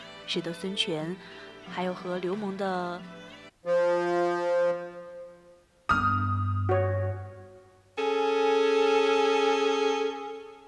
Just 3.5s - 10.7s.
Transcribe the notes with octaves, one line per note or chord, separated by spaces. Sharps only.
F3
G2 B3 D#6 F6
F#4 C#5
C#4 G#4 A4